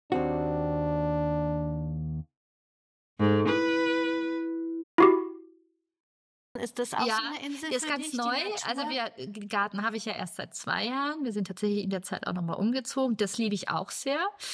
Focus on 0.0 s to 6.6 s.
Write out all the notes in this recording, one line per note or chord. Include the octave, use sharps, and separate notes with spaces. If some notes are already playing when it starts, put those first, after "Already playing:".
D#2 C4 D4 F#4
G#2 A4
E4 B4
E4 F#4 G4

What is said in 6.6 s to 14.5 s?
Ist das auch ja, so eine Insel? Ist ganz dich, neu. Also wir, Garten habe ich ja erst seit zwei Jahren. Wir sind tatsächlich in der Zeit auch nochmal umgezogen. Das liebe ich auch sehr.